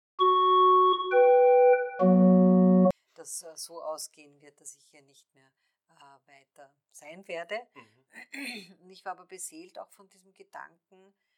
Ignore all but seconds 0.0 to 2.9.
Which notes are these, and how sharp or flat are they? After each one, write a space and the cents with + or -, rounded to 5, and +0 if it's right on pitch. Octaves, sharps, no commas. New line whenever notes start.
F#4 +0 C#6 +0
B4 +0 G5 +0
F#3 +0 B3 -45 F#4 +0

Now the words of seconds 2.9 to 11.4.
das äh, so ausgehen wird, dass ich hier nicht mehr äh, weiter sein werde. Mhm. Und ich war aber beseelt auch von diesem Gedanken,